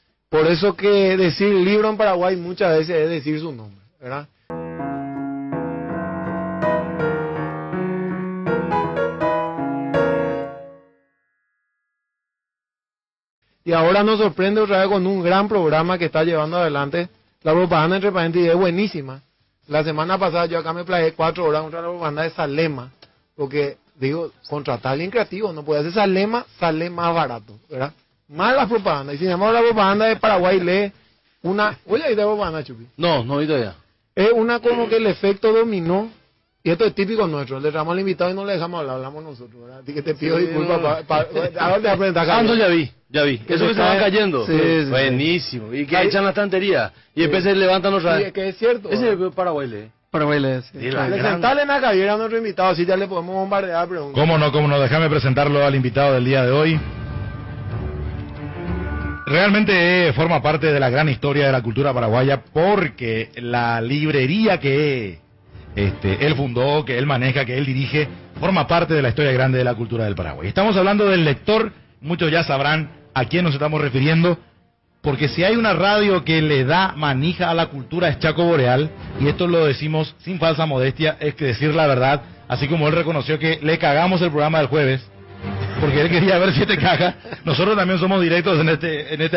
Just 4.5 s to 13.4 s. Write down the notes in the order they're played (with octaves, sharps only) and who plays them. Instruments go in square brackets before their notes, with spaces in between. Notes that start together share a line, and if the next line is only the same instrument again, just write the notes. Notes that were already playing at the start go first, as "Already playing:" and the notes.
Already playing: [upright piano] E2
C#3
C#3
E2
F#1
F#1
E2 B4 D#5
D#2 A#4
D#2
F#3
F#3
E2 A#4
G#4 B4
E2
A#4 C#5
E3 B4 D#5
C#3
E2 A#4 C#5